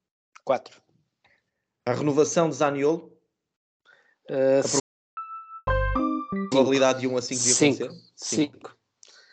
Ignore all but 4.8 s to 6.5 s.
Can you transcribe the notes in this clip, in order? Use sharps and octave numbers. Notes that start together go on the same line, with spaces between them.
E6
G1 C5 C6 G6
C4 D#4 D6
G3 B6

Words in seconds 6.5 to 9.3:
probabilidade de 1 a 5 de acontecer. 5.